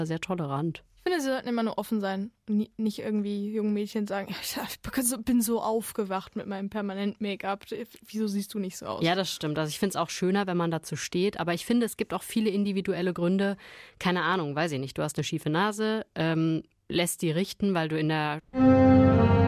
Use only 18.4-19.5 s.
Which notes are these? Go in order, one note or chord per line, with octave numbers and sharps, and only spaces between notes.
G1 F2 C3 C4
A#3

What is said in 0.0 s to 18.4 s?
sehr tolerant. Ich finde, sie sollten immer nur offen sein. Nicht irgendwie jungen Mädchen sagen, ich bin so aufgewacht mit meinem permanent Make-up. Wieso siehst du nicht so aus? Ja, das stimmt. Also ich finde es auch schöner, wenn man dazu steht. Aber ich finde, es gibt auch viele individuelle Gründe. Keine Ahnung, weiß ich nicht. Du hast eine schiefe Nase. Ähm, lässt die richten, weil du in der